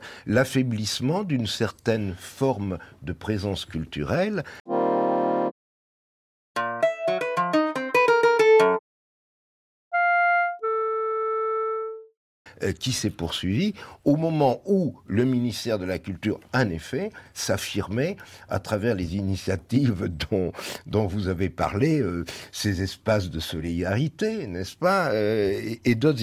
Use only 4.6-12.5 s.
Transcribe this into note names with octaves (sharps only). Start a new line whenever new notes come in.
D#3 G3 A#3 C4 F4
A#2
E5
F#3
B4
F3
D#4
C4
B4
A#4
A#4
A4
F#2
F5
A4